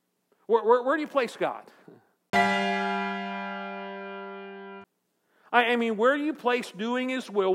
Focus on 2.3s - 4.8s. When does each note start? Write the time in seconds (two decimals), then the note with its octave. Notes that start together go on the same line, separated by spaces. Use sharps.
2.33 G3 F5 G#5 B6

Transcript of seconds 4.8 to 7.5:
I, I mean, where do you place doing His will?